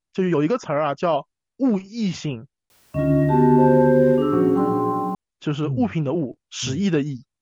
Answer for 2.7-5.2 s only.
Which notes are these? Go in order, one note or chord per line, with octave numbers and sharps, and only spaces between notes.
D2 D3 D#3 C#4 F4 D#5
B3 F#4 G4 A5
C5
D4 G#4 E6
A#2 F3 C#4 F#4
F#3 D4 G5 C6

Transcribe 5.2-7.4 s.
就是物品的物，实义的义。